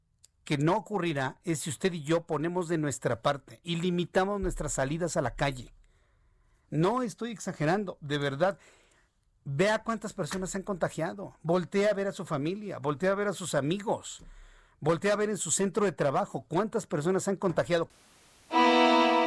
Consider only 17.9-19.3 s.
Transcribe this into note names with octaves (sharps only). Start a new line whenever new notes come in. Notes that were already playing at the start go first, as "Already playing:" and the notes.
A#3 B3 E4